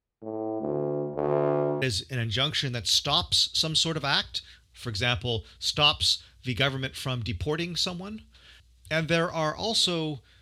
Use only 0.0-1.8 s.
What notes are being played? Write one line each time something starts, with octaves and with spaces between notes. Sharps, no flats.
A2
D2
D2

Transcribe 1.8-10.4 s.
is, an injunction that stops some sort of act, for example, stops the government from deporting someone. And there are also